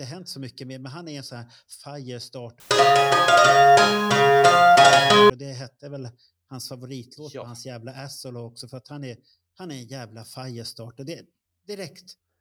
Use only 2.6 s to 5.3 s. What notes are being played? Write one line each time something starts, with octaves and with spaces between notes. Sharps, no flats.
G#4
C#3 F4
G#5
F3 G#5
F5
D#5
C#3 F5
G#3 G#5
C#3 F5
F3 F5
C#3 G#5
F5
G#5
G#3